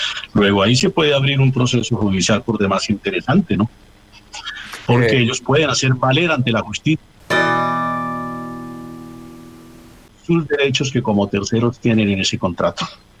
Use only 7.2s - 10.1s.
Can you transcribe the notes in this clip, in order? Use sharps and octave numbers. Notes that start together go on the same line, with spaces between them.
B2 E3 D5 D#5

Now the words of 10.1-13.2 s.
sus derechos que como terceros tienen en ese contrato.